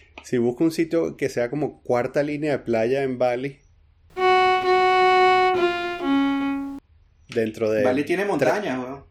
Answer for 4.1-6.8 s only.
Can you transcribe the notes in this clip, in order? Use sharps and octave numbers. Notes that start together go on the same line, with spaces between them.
F#4
F#4
F4
C#4